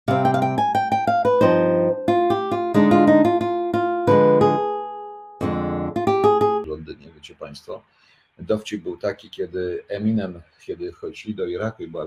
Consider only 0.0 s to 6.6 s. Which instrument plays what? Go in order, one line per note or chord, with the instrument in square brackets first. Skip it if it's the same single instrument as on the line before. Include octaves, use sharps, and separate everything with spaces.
[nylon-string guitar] C3 G3 C4 F5
G5
F5
G5
G#5
G5
G5
F5
B4
G2 F3 C4 D#4 C5
F4
G4
F4
D3 G#3 D4 D#4
F4
D#4
F4
F4
F4
D3 F3 G#3 B4
G#4
F2 D3 G#3
F4
G4
G#4
G#4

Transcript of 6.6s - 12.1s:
Londynie, wiecie Państwo. Dowcip był taki, kiedy Eminem, kiedy chodzili do Iraku i była